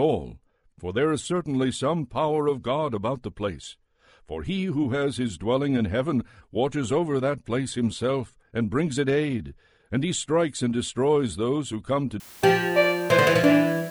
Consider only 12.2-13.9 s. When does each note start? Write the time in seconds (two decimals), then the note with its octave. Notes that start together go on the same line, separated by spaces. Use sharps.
12.43 F3 G4
12.76 D5
13.10 E3 C5
13.19 D3
13.27 E3
13.36 F3
13.44 E3 D4